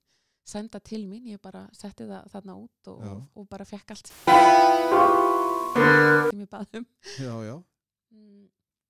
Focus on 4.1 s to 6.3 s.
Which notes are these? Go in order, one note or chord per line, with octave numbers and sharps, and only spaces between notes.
B3 E4 F4 G5
F4 G4 C6 C#6
D3 B3 A#4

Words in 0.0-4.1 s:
senda til mín, ég bara setti það þarna út og, og, og bara fekk allt